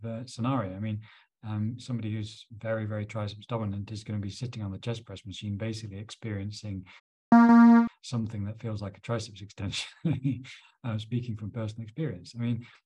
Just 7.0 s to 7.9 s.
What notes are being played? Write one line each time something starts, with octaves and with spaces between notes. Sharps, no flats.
A#3
A#3